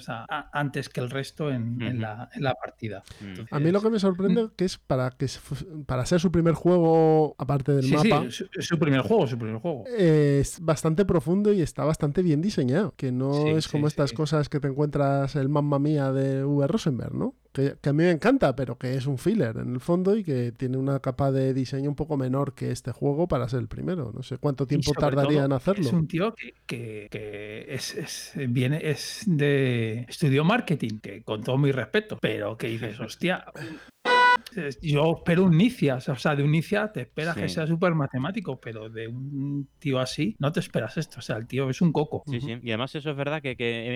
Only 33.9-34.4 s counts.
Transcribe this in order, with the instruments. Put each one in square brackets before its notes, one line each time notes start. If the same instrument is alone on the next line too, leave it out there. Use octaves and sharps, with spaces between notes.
[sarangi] B4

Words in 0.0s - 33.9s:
sea, a- antes que el resto en, la, en la partida. Mm. Entonces, A mí lo que me sorprende que es para que para ser su primer juego, aparte del sí, mapa, sí, su, su primer juego, su primer juego. eh, es bastante profundo y está bastante bien diseñado. Que no Sí, es sí, como estas sí. cosas que te encuentras el Mamma Mía de V. Rosenberg, ¿no? Que, que a mí me encanta, pero que es un filler en el fondo y que tiene una capa de diseño un poco menor que este juego para ser el primero. No sé cuánto tiempo tardaría todo, en hacerlo. Es un tío que, que- que es, es- viene, es de estudio marketing, que con todo mi respeto, pero que dices, hostia,